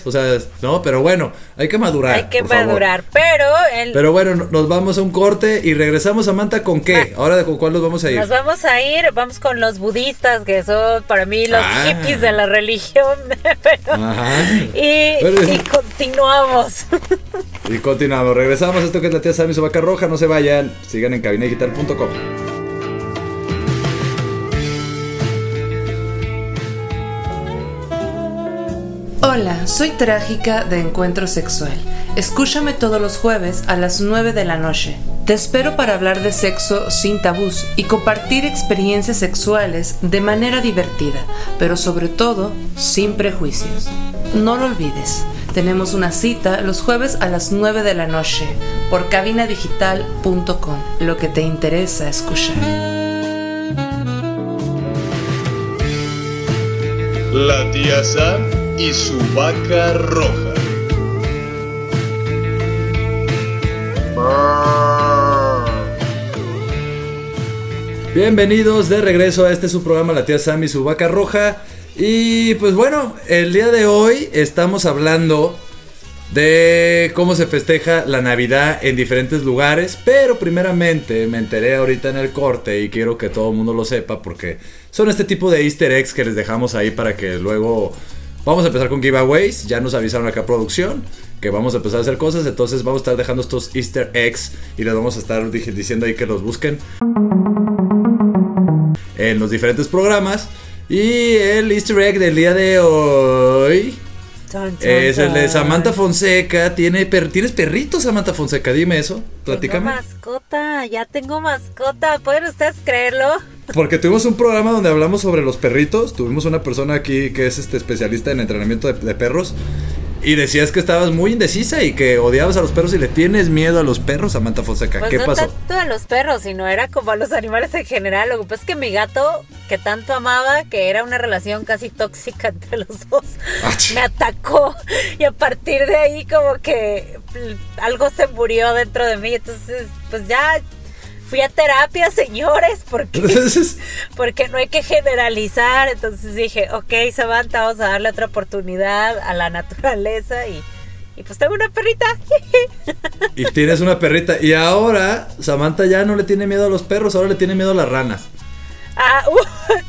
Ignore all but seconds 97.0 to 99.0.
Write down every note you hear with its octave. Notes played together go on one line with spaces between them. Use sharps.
A#3
G#3
F#3
G#3
G#3
G#3
F#3
G#3
A#3
G#3
F#3
F#3
D#3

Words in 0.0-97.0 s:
O sea, no, pero bueno, hay que madurar. Hay que favor. madurar, pero el, Pero bueno, no- nos vamos a un corte y regresamos, Samantha, ¿con qué? Ahora, ¿con cuál nos vamos a ir? nos vamos a ir, vamos con los budistas, que son para mí los Ah. hippies de la religión. pero- Ajá. y, Pero- y continuamos. Y continuamos. Regresamos a esto que es la tía Sammy su vaca roja. No se vayan. Sigan en cabinadigital.com. Hola, soy Trágica de Encuentro Sexual. Escúchame todos los jueves a las 9 de la noche. Te espero para hablar de sexo sin tabús y compartir experiencias sexuales de manera divertida, pero sobre todo sin prejuicios. No lo olvides, tenemos una cita los jueves a las 9 de la noche por cabinadigital.com, lo que te interesa escuchar. La tía Sam y su vaca roja. Bienvenidos de regreso a este su programa La tía Sammy su vaca roja. Y pues bueno, el día de hoy estamos hablando de cómo se festeja la Navidad en diferentes lugares. Pero primeramente me enteré ahorita en el corte y quiero que todo el mundo lo sepa porque son este tipo de easter eggs que les dejamos ahí para que luego... Vamos a empezar con giveaways, ya nos avisaron acá producción que vamos a empezar a hacer cosas, entonces vamos a estar dejando estos easter eggs y les vamos a estar diciendo ahí que los busquen